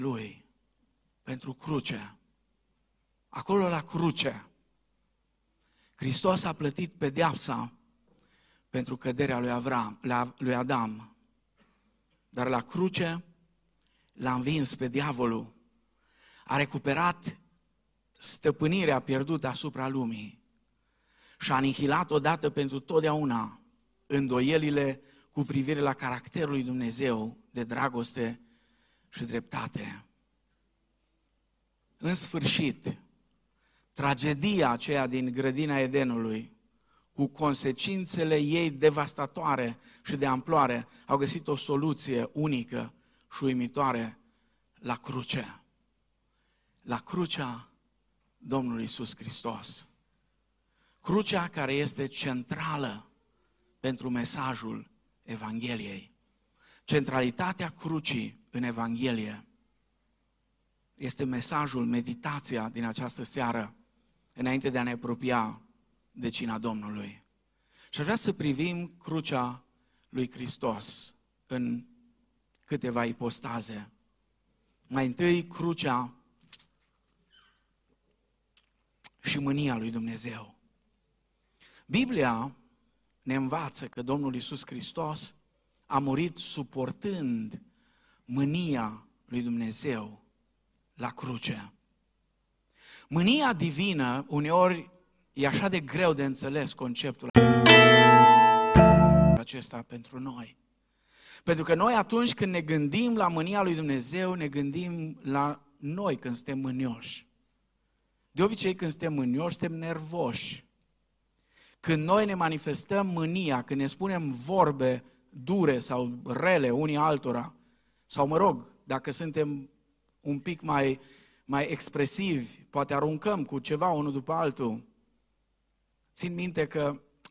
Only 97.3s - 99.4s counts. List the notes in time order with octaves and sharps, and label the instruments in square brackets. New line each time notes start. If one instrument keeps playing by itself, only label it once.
[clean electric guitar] B2 A#3
[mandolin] E4 A4
[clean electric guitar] D2 F3 E5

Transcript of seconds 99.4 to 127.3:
acesta pentru noi. Pentru că noi atunci când ne gândim la mânia lui Dumnezeu, ne gândim la noi când suntem mânioși. De obicei când suntem mânioși, suntem nervoși. Când noi ne manifestăm mânia, când ne spunem vorbe dure sau rele unii altora, sau mă rog, dacă suntem un pic mai, mai expresivi, poate aruncăm cu ceva unul după altul. Țin minte că,